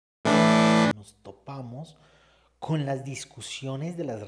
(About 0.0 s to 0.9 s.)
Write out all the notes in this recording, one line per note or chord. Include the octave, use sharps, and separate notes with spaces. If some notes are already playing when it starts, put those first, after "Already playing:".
A2 E3 D4